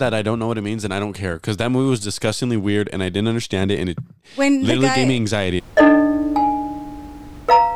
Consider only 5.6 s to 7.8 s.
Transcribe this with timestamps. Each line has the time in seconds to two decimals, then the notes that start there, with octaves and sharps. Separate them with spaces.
5.77 D4 D#4 A4 D5 D#5
6.36 G#5
7.49 B4 F5 A#5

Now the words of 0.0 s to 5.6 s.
that I don't know what it means, and I don't care because that movie was disgustingly weird and I didn't understand it and it when literally guy, gave me anxiety.